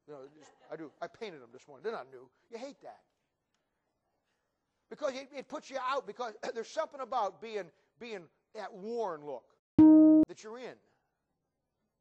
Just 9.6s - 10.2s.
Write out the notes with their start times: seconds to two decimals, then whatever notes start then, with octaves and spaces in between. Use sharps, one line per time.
9.79 D#4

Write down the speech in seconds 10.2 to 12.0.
that you're in.